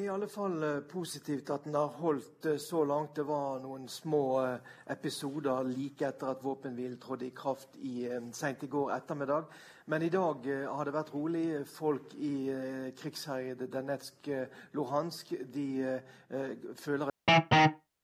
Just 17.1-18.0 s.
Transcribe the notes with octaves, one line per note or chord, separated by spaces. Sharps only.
E3
D#3